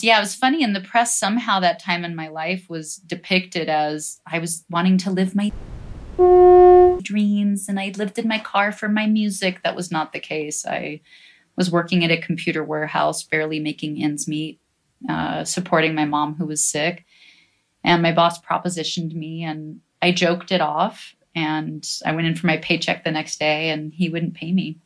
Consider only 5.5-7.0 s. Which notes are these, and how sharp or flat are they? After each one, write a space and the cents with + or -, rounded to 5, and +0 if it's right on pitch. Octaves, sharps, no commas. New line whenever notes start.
F#4 -45